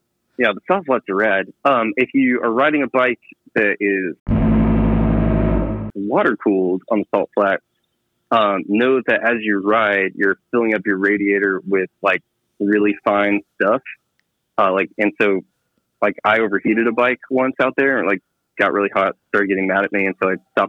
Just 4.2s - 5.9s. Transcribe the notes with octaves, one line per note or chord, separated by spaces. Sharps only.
G#1 A3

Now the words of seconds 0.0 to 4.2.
Yeah, the salt flats are rad. Um, if you are riding a bike that is